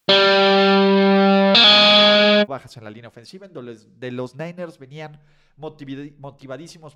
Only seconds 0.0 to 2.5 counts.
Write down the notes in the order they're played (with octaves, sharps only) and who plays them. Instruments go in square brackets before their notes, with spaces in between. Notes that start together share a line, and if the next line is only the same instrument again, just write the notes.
[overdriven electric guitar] G3
A#3
G#3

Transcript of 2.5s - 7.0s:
bajas en la línea ofensiva, en donde de los Niners venían motivadísimos